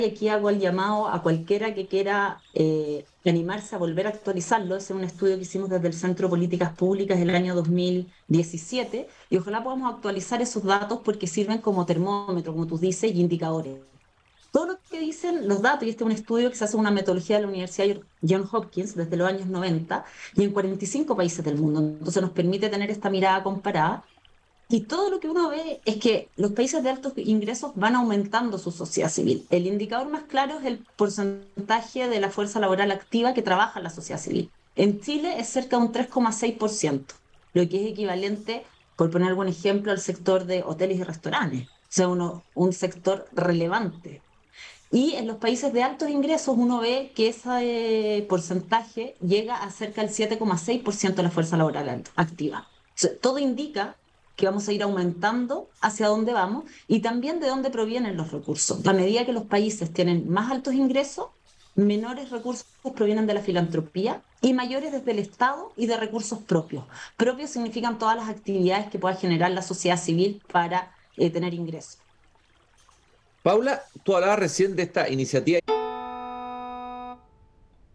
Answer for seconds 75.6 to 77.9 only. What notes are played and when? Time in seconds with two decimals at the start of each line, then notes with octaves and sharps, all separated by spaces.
75.68 B3 A4 D#6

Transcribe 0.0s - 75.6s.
aquí hago el llamado a cualquiera que quiera eh, animarse a volver a actualizarlo. Ese es un estudio que hicimos desde el Centro de Políticas Públicas del año 2017 y ojalá podamos actualizar esos datos porque sirven como termómetro, como tú dices, y indicadores. Todo lo que dicen los datos, y este es un estudio que se hace en una metodología de la Universidad John Hopkins desde los años 90 y en 45 países del mundo. Entonces nos permite tener esta mirada comparada y todo lo que uno ve es que los países de altos ingresos van aumentando su sociedad civil. El indicador más claro es el porcentaje de la fuerza laboral activa que trabaja en la sociedad civil. En Chile es cerca de un 3,6%, lo que es equivalente, por poner algún ejemplo, al sector de hoteles y restaurantes, o sea, uno, un sector relevante. Y en los países de altos ingresos uno ve que ese porcentaje llega a cerca del 7,6% de la fuerza laboral activa. todo indica que vamos a ir aumentando hacia dónde vamos y también de dónde provienen los recursos. A medida que los países tienen más altos ingresos, menores recursos provienen de la filantropía y mayores desde el Estado y de recursos propios. Propios significan todas las actividades que pueda generar la sociedad civil para eh, tener ingresos. Paula, tú hablabas recién de esta iniciativa